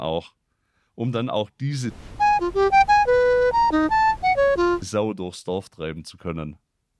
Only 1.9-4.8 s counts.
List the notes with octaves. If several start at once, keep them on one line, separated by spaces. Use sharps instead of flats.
G#5
F4
G4
G5
G#5
B4
A#5
D#4
A5
F#5
C#5
F4